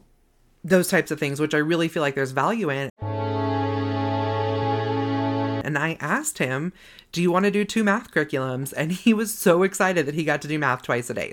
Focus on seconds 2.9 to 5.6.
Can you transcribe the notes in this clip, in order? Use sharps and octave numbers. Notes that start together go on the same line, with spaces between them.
G#2 A3 C#4 G#4
A2